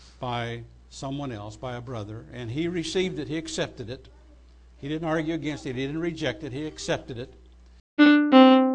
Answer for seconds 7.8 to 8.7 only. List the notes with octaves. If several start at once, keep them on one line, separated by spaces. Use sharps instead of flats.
D4
C4